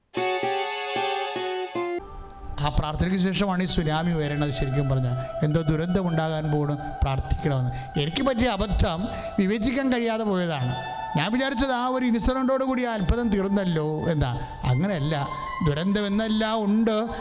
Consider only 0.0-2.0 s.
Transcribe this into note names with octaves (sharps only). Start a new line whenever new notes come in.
F#4 G#4 C#5 F#5 A5
G4
G4
F#4
F4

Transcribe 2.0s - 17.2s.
ആ പ്രാർത്ഥനയ്ക്ക് ശേഷമാണ് ഈ സുനാമി വരേണ്ടത് ശരിക്കും പറഞ്ഞാൽ എന്തോ ദുരന്തമുണ്ടാകാൻ പോകണം പ്രാർത്ഥിക്കണമെന്ന്. എനിക്ക് പറ്റിയ അബദ്ധം വിവേചിക്കാൻ കഴിയാതെ പോയതാണ്. ഞാൻ വിചാരിച്ചത് ആ ഒരു ഇൻസിഡന്റോട് കൂടി ആ അത്ഭുതം തീർന്നല്ലോ എന്താ? അങ്ങനെയല്ല. ദുരന്തം എന്നെല്ലാം ഉണ്ട്.